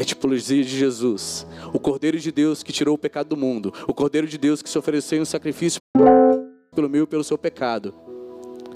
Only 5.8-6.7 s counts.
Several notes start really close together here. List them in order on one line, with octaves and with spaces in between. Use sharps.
C4 A4 C5 F#5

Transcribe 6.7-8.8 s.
pelo meu e pelo seu pecado,